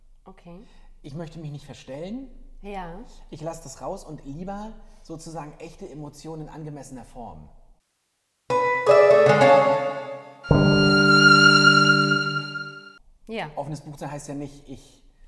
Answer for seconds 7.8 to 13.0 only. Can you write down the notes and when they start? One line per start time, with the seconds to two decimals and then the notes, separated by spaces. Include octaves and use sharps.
8.50 B4
8.87 G#4 D5 E5
9.11 A3
9.26 D3 G#3
9.41 C#4 F5 A5
10.51 D3 G3 F6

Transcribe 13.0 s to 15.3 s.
Ja. Offenes Buch sein heißt ja nicht, ich